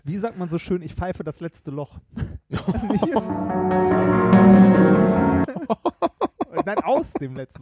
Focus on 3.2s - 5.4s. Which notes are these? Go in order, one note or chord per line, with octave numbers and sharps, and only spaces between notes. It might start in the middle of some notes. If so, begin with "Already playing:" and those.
Already playing: F#3 A3
G2
F#3
F#3
A#1
A#2
F#3 G3
C4
D#3
A3
F#2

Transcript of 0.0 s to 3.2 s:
Wie sagt man so schön, ich pfeife das letzte Loch.